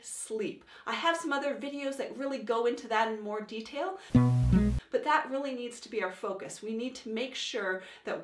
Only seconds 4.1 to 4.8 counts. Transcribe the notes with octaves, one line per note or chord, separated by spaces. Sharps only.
B2 B3
B1
F#3
G#3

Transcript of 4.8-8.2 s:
but that really needs to be our focus. We need to make sure that